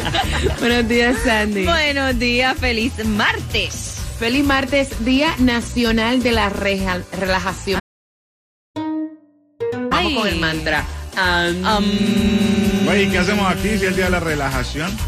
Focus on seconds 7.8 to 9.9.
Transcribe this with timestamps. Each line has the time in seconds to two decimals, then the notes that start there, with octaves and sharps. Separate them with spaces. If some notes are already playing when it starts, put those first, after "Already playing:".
8.76 D#4
9.60 A#3
9.72 B3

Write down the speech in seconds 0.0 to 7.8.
Buenos días, Sandy. Buenos días, feliz martes. Feliz martes, Día Nacional de la Reja- Relajación.